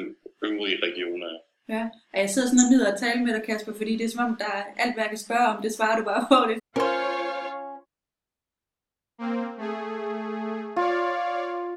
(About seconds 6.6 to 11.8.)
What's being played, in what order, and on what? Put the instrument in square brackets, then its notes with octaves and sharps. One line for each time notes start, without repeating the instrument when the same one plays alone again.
[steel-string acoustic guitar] C#4 [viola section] F4 C#5 F5 [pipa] A#4 C5
[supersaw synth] A#3 C4
A3 G#4
[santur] F4 [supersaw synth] C#5 D5 F5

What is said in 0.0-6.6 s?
øvrige regioner er. Ja, jeg sidder sådan og nyder at tale med dig, Kasper, fordi det er som om, der er alt, hvad jeg kan spørge om, det svarer du bare på, det er